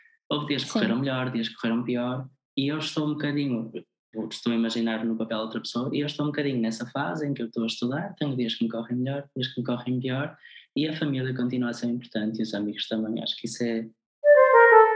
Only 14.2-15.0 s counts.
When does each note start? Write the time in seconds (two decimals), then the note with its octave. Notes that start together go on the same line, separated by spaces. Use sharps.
14.24 D5
14.35 C5
14.52 A#4
14.70 A4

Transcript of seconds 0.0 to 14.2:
houve dias que Sim. correram melhor, dias que correram pior, e eu estou um bocadinho, estou a imaginar no papel de outra pessoa, e eu estou um bocadinho nessa fase em que eu estou a estudar, tenho dias que me correm melhor, dias que me correm pior, e a família continua a ser importante, e os amigos também, acho que isso é